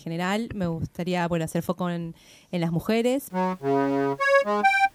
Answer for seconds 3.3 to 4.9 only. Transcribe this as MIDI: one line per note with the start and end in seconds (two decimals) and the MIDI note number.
3.33 3.52 54
3.62 4.12 49
4.20 4.41 73
4.45 4.60 56
4.64 4.85 79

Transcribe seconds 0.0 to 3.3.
general. Me gustaría, hacer foco en, las mujeres.